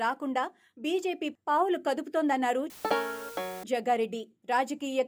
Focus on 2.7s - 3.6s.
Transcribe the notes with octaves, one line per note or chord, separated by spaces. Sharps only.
A4
A3 C#4 A#4
F#3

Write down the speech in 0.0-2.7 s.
రాకుండా బీజేపీ పావులు కదుపుతోందన్నారు